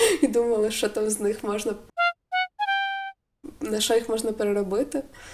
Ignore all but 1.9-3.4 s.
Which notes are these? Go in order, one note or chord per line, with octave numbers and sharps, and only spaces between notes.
F5
F#5
G#5
G5